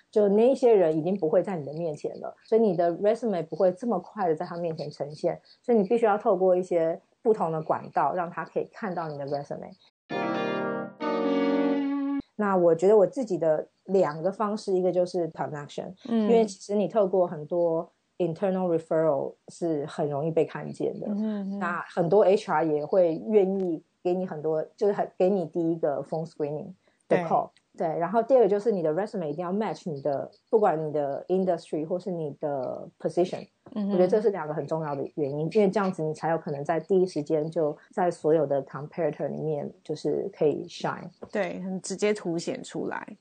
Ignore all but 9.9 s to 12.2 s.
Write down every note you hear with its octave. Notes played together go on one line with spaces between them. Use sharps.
C3 D#3 G3 A#3 F4
E4
F4
F#3 A#3 D4 D#4
C#4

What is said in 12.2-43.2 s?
那我觉得我自己的两个方式，一个就是 connection，嗯。因为其实你透过很多 internal referral 是很容易被看见的。嗯嗯。那很多 HR 也会愿意给你很多，就是很给你第一个 phone screening 的对 call。对，然后第二个就是你的 resume 一定要 match 你的，不管你的 industry 或是你的 position，、嗯我觉得这是两个很重要的原因，因为这样子你才有可能在第一时间就在所有的 comparator 里面就是可以 shine。对，很直接凸显出来。